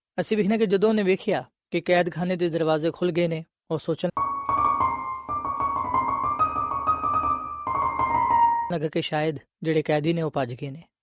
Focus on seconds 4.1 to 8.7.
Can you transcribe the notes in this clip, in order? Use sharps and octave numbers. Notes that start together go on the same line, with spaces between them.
C#6
C#6
D6
C#6
C6
D6
C#6
C#6
C6
B5
C6
C#6
D6
D#6
D6
C#6
D#6
D6
D#6
D6
C6
C#6
C6
C6
A#5
B5
A#5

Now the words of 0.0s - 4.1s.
ਅਸੀਂ ਵੇਖਨੇ ਕਿ ਜਦੋਂ ਉਹਨੇ ਵੇਖਿਆ ਕਿ ਕੈਦਖਾਨੇ ਦੇ ਦਰਵਾਜ਼ੇ ਖੁੱਲ ਗਏ ਨੇ, ਉਹ ਸੋਚਣ